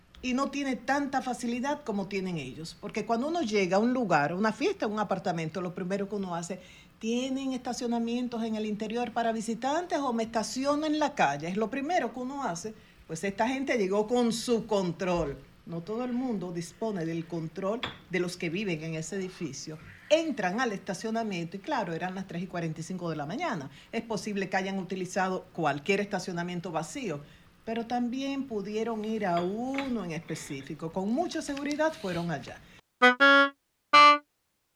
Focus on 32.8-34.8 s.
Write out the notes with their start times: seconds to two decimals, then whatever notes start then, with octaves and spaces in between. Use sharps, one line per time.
33.02 B3
33.21 C#4
33.93 D4